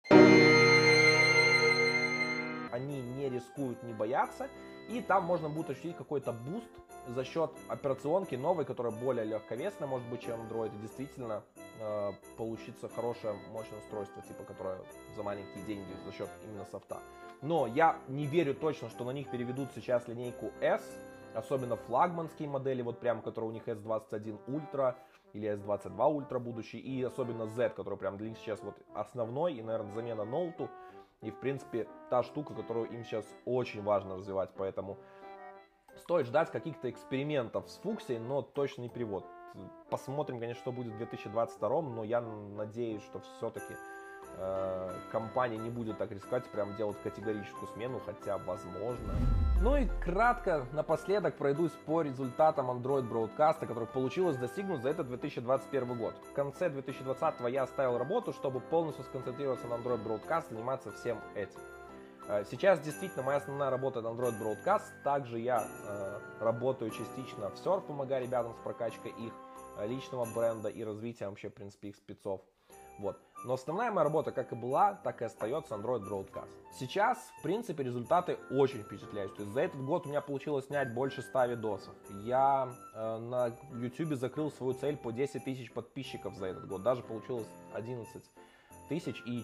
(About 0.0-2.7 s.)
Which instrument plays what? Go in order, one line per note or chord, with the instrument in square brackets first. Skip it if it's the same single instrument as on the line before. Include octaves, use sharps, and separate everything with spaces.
[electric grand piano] B2 D#3 [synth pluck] G3 D#4 F#4 [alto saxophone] A#4 [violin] C7